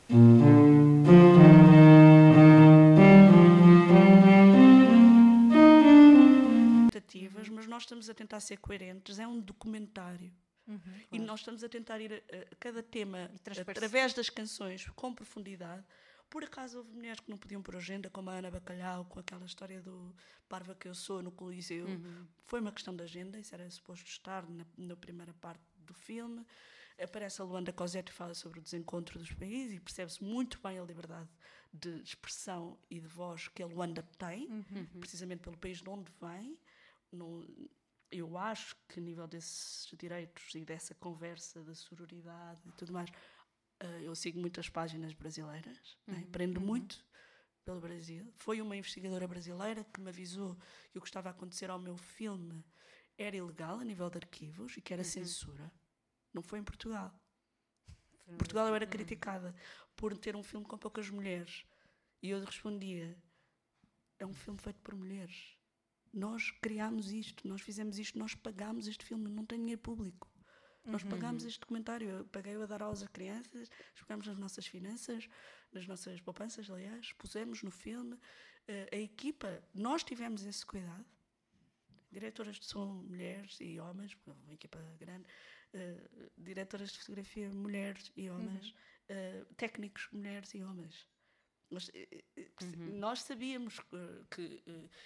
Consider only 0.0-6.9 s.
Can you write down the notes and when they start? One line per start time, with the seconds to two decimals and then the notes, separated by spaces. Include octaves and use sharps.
0.10 A#2
0.43 D3
1.06 F3
1.38 D#3
1.70 D#3
2.33 D#3
2.97 G3
3.30 F3
3.61 F3
3.93 G3
4.25 G3
4.57 C4
4.88 A#3
5.52 D#4
5.84 D4
6.16 C4
6.48 A#3